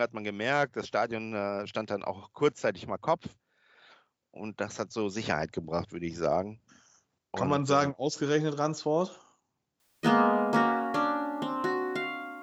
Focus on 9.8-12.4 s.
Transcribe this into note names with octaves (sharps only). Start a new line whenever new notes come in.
G#3 A#3 B3 D#5
A#3 C#4 F#4
C#4 D4
C4
F#4
F5